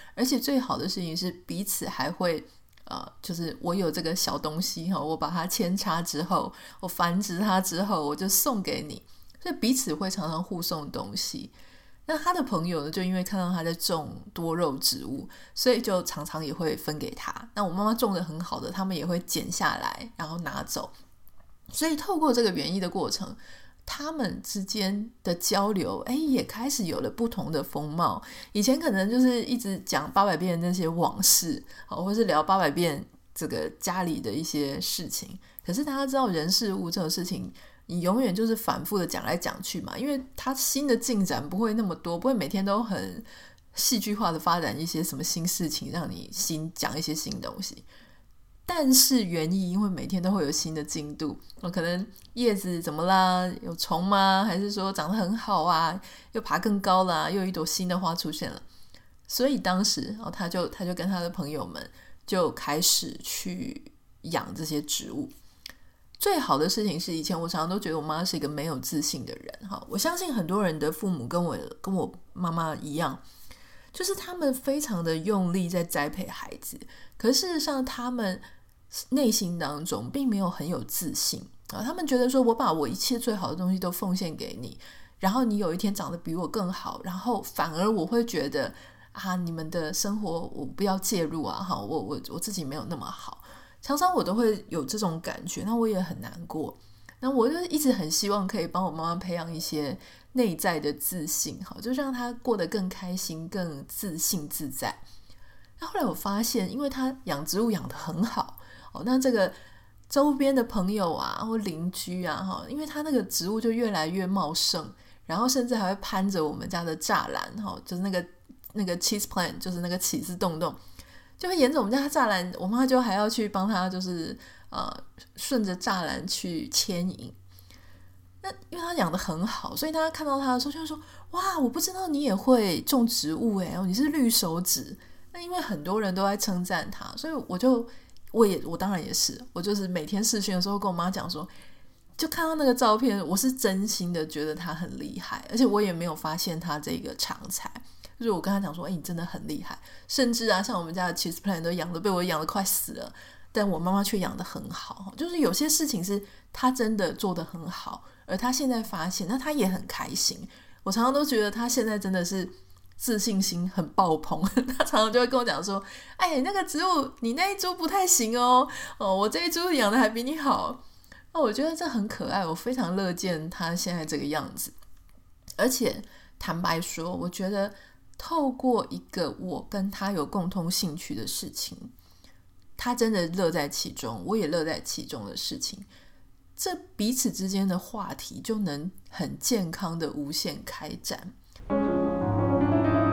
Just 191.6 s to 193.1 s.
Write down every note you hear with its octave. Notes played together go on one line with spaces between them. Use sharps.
G#3 C#4
F3
F3
G#2
F3 C#4
C#4
G#2
D4
G#2 E4
D#4
F3
E4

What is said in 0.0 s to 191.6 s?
而且最好的事情是彼此还会。呃，就是我有这个小东西哈，我把它扦插之后，我繁殖它之后，我就送给你，所以彼此会常常互送东西。那他的朋友呢，就因为看到他在种多肉植物，所以就常常也会分给他。那我妈妈种的很好的，他们也会剪下来，然后拿走。所以透过这个园艺的过程。他们之间的交流，哎，也开始有了不同的风貌。以前可能就是一直讲八百遍那些往事，好，或是聊八百遍这个家里的一些事情。可是大家知道，人事物这种事情，你永远就是反复的讲来讲去嘛，因为它新的进展不会那么多，不会每天都很戏剧化的发展一些什么新事情，让你新讲一些新东西。但是园艺因为每天都会有新的进度，可能叶子怎么啦？有虫吗？还是说长得很好啊？又爬更高了，又有一朵新的花出现了。所以当时哦，他就他就跟他的朋友们就开始去养这些植物。最好的事情是，以前我常常都觉得我妈是一个没有自信的人哈。我相信很多人的父母跟我跟我妈妈一样，就是他们非常的用力在栽培孩子，可事实上他们。内心当中并没有很有自信啊，他们觉得说，我把我一切最好的东西都奉献给你，然后你有一天长得比我更好，然后反而我会觉得啊，你们的生活我不要介入啊，哈，我我我自己没有那么好，常常我都会有这种感觉，那我也很难过，那我就一直很希望可以帮我妈妈培养一些内在的自信，哈，就让她过得更开心、更自信自在。那后来我发现，因为她养植物养得很好。哦，那这个周边的朋友啊，或邻居啊，哈，因为他那个植物就越来越茂盛，然后甚至还会攀着我们家的栅栏，哈，就是那个 那个 cheese plant，就是那个起司洞洞，就会沿着我们家的栅栏，我妈就还要去帮他，就是呃，顺着栅栏去牵引。那因为他养得很好，所以大家看到他的时候就会说：“哇，我不知道你也会种植物诶，你是绿手指。”那因为很多人都在称赞他，所以我就。我也，我当然也是，我就是每天视讯的时候跟我妈讲说，就看到那个照片，我是真心的觉得他很厉害，而且我也没有发现他这个长才，就是我跟他讲说，哎，你真的很厉害，甚至啊，像我们家的 cheese plant 都养的被我养的快死了，但我妈妈却养的很好，就是有些事情是他真的做得很好，而他现在发现，那他也很开心，我常常都觉得他现在真的是。自信心很爆棚，他常常就会跟我讲说：“哎，那个植物你那一株不太行哦，哦，我这一株养的还比你好。”那我觉得这很可爱，我非常乐见他现在这个样子。而且坦白说，我觉得透过一个我跟他有共同兴趣的事情，他真的乐在其中，我也乐在其中的事情，这彼此之间的话题就能很健康的无限开展。